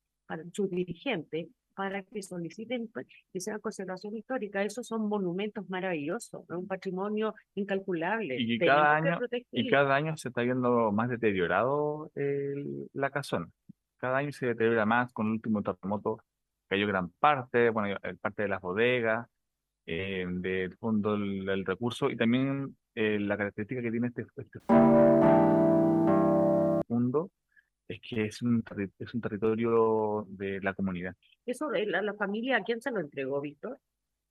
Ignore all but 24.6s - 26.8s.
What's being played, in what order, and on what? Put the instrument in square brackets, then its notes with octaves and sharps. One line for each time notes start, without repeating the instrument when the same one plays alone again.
[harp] D3 A#3 [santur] G3 E4
[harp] G#2 E3 [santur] D4 E5 G5
[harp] G2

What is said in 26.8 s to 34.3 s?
fondo es que es un, es un territorio de la comunidad. Eso, eh, la, la familia, ¿a quién se lo entregó, Víctor?